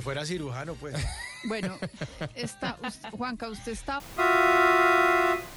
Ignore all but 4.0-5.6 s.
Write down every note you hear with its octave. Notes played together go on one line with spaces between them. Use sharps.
F4 F#4 E5 F5 D#6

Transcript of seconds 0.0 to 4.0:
fuera cirujano, pues. Bueno, está, us- Juanca, usted está